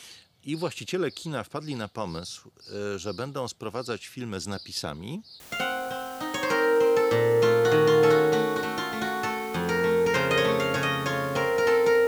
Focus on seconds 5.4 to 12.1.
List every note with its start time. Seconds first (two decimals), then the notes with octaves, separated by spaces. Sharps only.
5.52 F5
5.59 C4 F#5
5.90 C4
6.20 D#4
6.34 C#5
6.43 C5
6.50 C4 A#4
6.80 C4
6.96 A4
7.11 A#2
7.42 A3 F4
7.65 F#4
7.71 D#3
7.87 F4
8.03 C#4 A4
8.10 F#4
8.32 A3 F#4
8.56 F#4
8.63 A3
8.78 F4
8.93 A3
9.01 F#4
9.23 A3 A4
9.54 F2
9.69 A#4
9.84 A3
10.06 A#4
10.14 C#3 C5
10.31 D#5
10.37 C#5
10.45 A3
10.60 F5
10.74 C#3 C#5
10.83 D#5
11.06 F4 C#5
11.35 C4 A#4
11.58 A#4
11.67 C4 A4
11.86 A#4